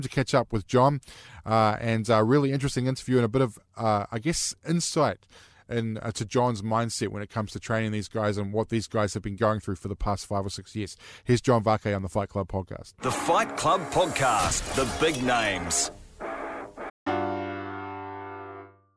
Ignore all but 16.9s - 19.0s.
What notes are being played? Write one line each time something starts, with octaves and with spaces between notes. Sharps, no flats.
G2 D4 F4 F#4